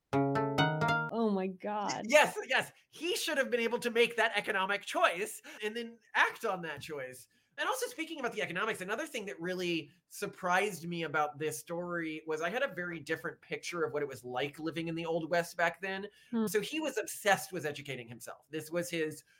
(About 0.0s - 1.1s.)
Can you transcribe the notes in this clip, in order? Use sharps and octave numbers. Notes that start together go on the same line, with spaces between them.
C#3
A3
D#3 F#5
A#3
F5